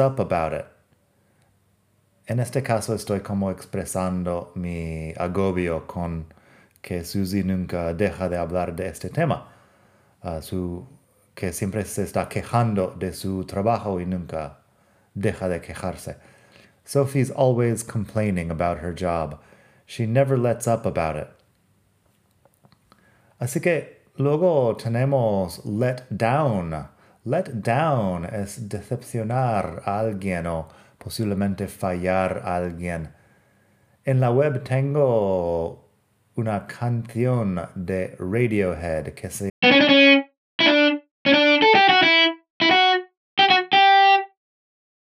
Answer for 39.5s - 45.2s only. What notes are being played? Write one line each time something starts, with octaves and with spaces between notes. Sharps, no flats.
B3
C#4
D4
C#4
E4
D4
C#4
D4
A4
G4
F#4
E4
E4
F#4
G4
F#4
G4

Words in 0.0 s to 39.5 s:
up about it. En este caso estoy como expresando mi agobio con que Susie nunca deja de hablar de este tema. Su, que siempre se está quejando de su trabajo y nunca deja de quejarse. Sophie's always complaining about her job. She never lets up about it. Así que luego tenemos let down. Let down es decepcionar a alguien o posiblemente fallar a alguien. En la web tengo una canción de Radiohead que se